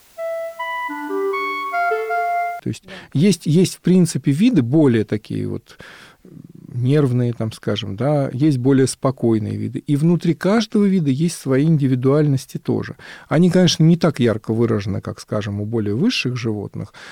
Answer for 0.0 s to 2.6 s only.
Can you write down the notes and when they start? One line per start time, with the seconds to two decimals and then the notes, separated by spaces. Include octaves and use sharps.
0.18 E5
0.60 B5
0.89 D4
1.10 G4
1.33 C#6
1.73 F5
1.91 A4
2.10 F5